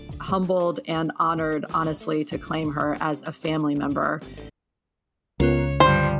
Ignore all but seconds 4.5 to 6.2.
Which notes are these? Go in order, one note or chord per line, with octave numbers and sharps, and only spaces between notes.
C#2 B3 F4 A#4 C#5
G2 D3 F3 G3 C5